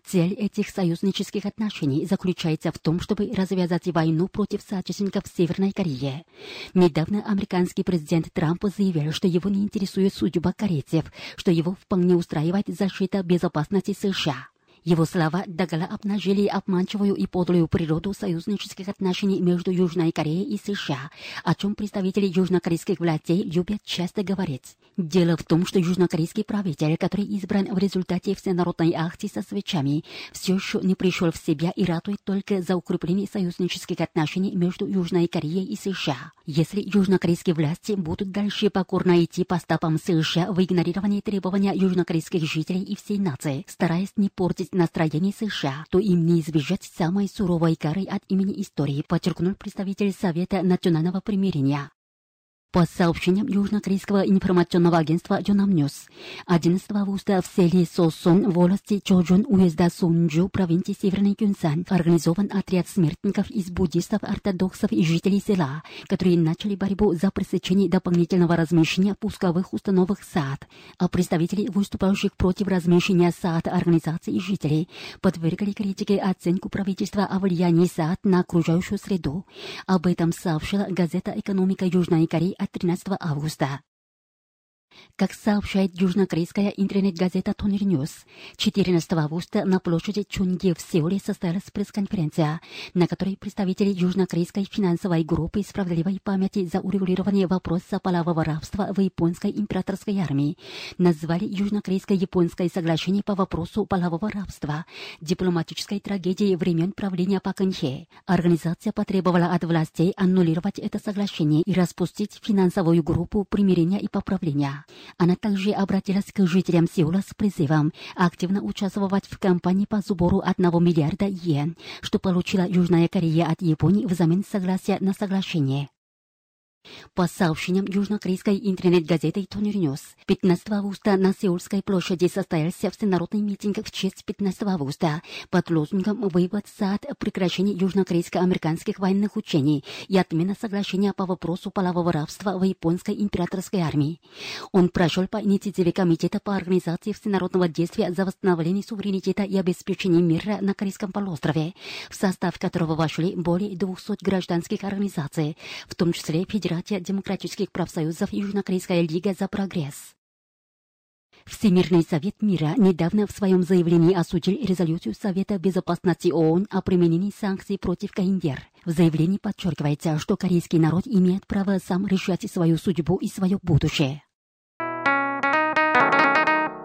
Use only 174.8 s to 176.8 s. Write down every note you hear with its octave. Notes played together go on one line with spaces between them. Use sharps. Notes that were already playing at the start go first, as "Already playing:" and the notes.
Already playing: B2 E4
C#4
C#4
D#4
D#4
B3
D#3 F#3 A3 C#4
C#4
D#4
C#4
D#4
D#4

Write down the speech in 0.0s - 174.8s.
Цель этих союзнических отношений заключается в том, чтобы развязать войну против соотечественников Северной Кореи. Недавно американский президент Трамп заявил, что его не интересует судьба корейцев, что его вполне устраивает защита безопасности США. Его слова Дагала обнажили обманчивую и подлую природу союзнических отношений между Южной Кореей и США, о чем представители южнокорейских властей любят часто говорить. Дело в том, что южнокорейский правитель, который избран в результате всенародной акции со свечами, все еще не пришел в себя и ратует только за укрепление союзнических отношений между Южной Кореей и США. Если южнокорейские власти будут дальше покорно идти по стопам США в игнорировании требования южнокорейских жителей и всей нации, стараясь не портить настроение США, то им не избежать самой суровой кары от имени истории, подчеркнул представитель Совета национального примирения. По сообщениям Южнокорейского информационного агентства Юнамнюс, 11 августа в селе Сосон в области Чожун уезда Сунджу провинции Северный Кюнсан организован отряд смертников из буддистов, ортодоксов и жителей села, которые начали борьбу за пресечение дополнительного размещения пусковых установок САД, а представители выступающих против размещения САД организаций и жителей подвергли критике оценку правительства о влиянии САД на окружающую среду. Об этом сообщила газета «Экономика Южной Кореи» от 13 августа. Как сообщает южнокорейская интернет-газета Тонир News, 14 августа на площади Чунги в Сеуле состоялась пресс-конференция, на которой представители южнокорейской финансовой группы справедливой памяти за урегулирование вопроса полового рабства в японской императорской армии назвали южнокорейско-японское соглашение по вопросу полового рабства дипломатической трагедией времен правления Паканхе. Организация потребовала от властей аннулировать это соглашение и распустить финансовую группу примирения и поправления. Она также обратилась к жителям Сеула с призывом активно участвовать в кампании по сбору 1 миллиарда йен, что получила Южная Корея от Японии взамен согласия на соглашение. По сообщениям южнокорейской интернет-газеты Тонир News, 15 августа на Сеульской площади состоялся всенародный митинг в честь 15 августа под лозунгом «Вывод САД. Прекращение южнокорейско-американских военных учений и отмена соглашения по вопросу полового рабства в японской императорской армии». Он прошел по инициативе Комитета по организации всенародного действия за восстановление суверенитета и обеспечение мира на Корейском полуострове, в состав которого вошли более 200 гражданских организаций, в том числе Федерация демократических профсоюзов Южнокорейская лига за прогресс. Всемирный совет мира недавно в своем заявлении осудил резолюцию Совета безопасности ООН о применении санкций против КНДР. В заявлении подчеркивается, что корейский народ имеет право сам решать свою судьбу и свое будущее.